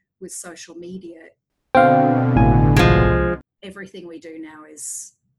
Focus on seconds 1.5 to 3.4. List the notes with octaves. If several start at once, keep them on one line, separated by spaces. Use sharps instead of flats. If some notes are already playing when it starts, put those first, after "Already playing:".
B2 D3 C4 F5 G5
G#1 A2 G#5
C2 F3 G#3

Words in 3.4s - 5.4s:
everything we do now is